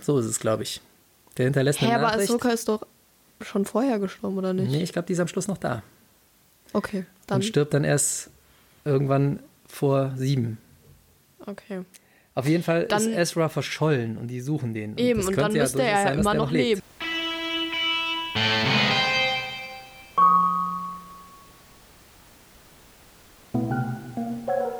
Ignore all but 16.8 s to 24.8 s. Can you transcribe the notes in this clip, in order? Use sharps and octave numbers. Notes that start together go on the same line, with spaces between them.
E4 E5
E4
A2 A3
C3 G#3 B3
C5 G5
C#6 D#6
B2 A3 B3 E4
C3 G5 F6 F#6
A#3
C5 C#5 F#5 E6 G#6
A#4 B4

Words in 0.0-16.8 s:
So ist es, glaube ich. Der hinterlässt hä, eine aber Nachricht. Ahsoka ist doch schon vorher gestorben, oder nicht? Nee, ich glaube, die ist am Schluss noch da. Okay, dann. Und stirbt dann erst irgendwann vor sieben. Okay. Auf jeden Fall Dann- ist Ezra verschollen und die suchen den. Eben, das und dann müsste durchaus er ja immer noch lebt.